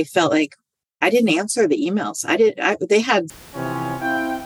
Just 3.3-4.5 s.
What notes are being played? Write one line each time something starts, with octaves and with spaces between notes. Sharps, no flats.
C3 E3 F3 C#4
C4 E4 F5 G5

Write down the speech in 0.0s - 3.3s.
felt like I didn't answer the emails. I did. I, they had